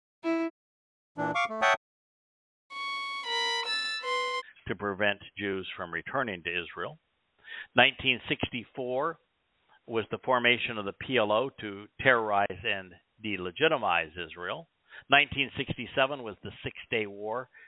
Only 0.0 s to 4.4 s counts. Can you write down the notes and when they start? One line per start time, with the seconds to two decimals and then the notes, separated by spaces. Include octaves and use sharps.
0.24 E4
1.18 A#2 E3 D4
1.35 F5 C#6 D6
1.49 A3
1.62 C#5 E5 F#5 G5 A5 D#6
2.73 C#6
3.26 A#4 B5
3.67 E6 A6
4.01 B4 C6